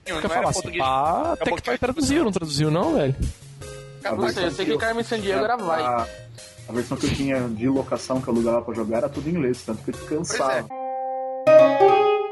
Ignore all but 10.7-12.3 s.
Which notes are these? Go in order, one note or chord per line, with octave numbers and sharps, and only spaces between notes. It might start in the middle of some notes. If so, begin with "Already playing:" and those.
Already playing: C4
D#4
C#4
G4
G#4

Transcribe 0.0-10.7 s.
Não falar era assim, português. pá, a Acabou Tectoy que- traduziu, não traduziu, não, velho? Não sei, eu sei que Carmen Sandiego era vai. A, a versão que eu tinha de locação que eu alugava pra jogar era tudo em inglês, tanto que eu cansava.